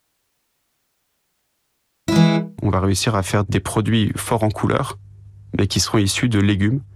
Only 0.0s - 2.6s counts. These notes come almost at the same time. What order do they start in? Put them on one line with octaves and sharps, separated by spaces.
E4 G#3 E3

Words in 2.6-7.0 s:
On va réussir à faire des produits forts en couleur, mais qui seront issus de légumes